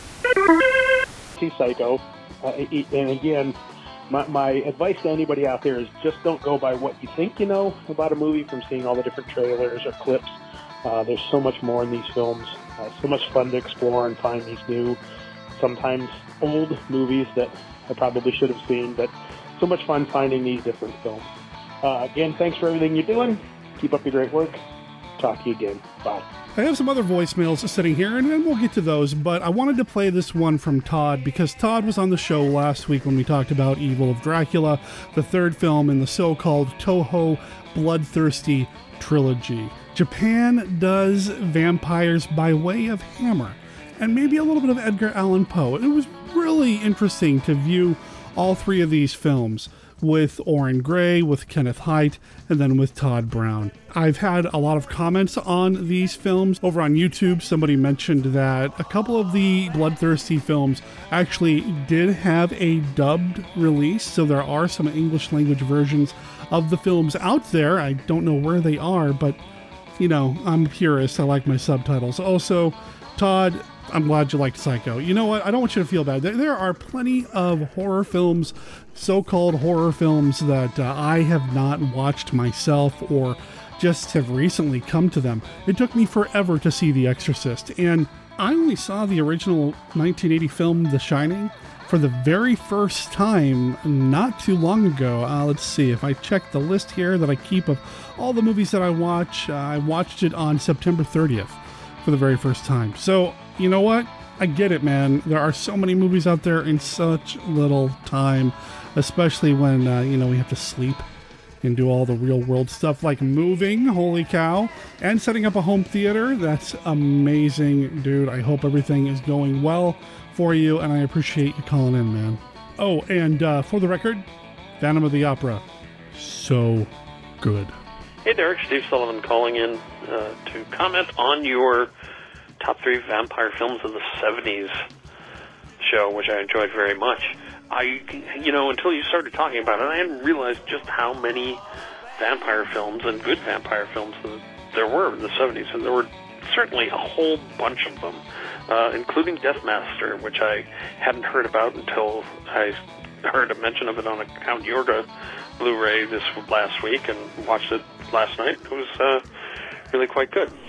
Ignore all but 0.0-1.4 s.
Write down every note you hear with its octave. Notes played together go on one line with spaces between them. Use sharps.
B4
G4
E4
C5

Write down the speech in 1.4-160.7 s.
see Psycho. Uh, and again, my, my advice to anybody out there is just don't go by what you think you know about a movie from seeing all the different trailers or clips. Uh, there's so much more in these films. Uh, so much fun to explore and find these new, sometimes old movies that I probably should have seen, but so much fun finding these different films. Uh, again, thanks for everything you're doing. Keep up your great work. Talk to you again. Bye. I have some other voicemails sitting here, and then we'll get to those, but I wanted to play this one from Todd because Todd was on the show last week when we talked about Evil of Dracula, the third film in the so called Toho Bloodthirsty trilogy. Japan does vampires by way of Hammer, and maybe a little bit of Edgar Allan Poe. It was really interesting to view all three of these films with Orrin Grey, with Kenneth Hite, and then with Todd Brown. I've had a lot of comments on these films over on YouTube. Somebody mentioned that a couple of the Bloodthirsty films actually did have a dubbed release, so there are some English language versions of the films out there. I don't know where they are, but you know, I'm curious. I like my subtitles. Also, Todd, I'm glad you liked Psycho. You know what? I don't want you to feel bad. There, are plenty of horror films, so called horror films, that uh, I have not watched myself or just have recently come to them. It took me forever to see The Exorcist, and I only saw the original 1980 film The Shining for the very first time not too long ago. Uh, let's see if I check the list here that I keep of all the movies that I watch. Uh, I watched it on September 30th for the very first time. So you know what? I get it, man. There are so many movies out there in such little time, especially when, uh, you know, we have to sleep and do all the real world stuff like moving, holy cow, and setting up a home theater. That's amazing, dude. I hope everything is going well for you, and I appreciate you calling in, man. Oh, and uh, for the record, Phantom of the Opera, so good. Hey, Derek, Steve Sullivan calling in uh, to comment on your top three vampire films of the 70s show, which I enjoyed very much. I, you know, until you started talking about it, I hadn't realized just how many vampire films and good vampire films there were in the 70s. And there were certainly a whole bunch of them, uh, including Deathmaster, which I hadn't heard about until I heard a mention of it on a Count Yorga Blu-ray this last week and watched it last night. It was uh, really quite good.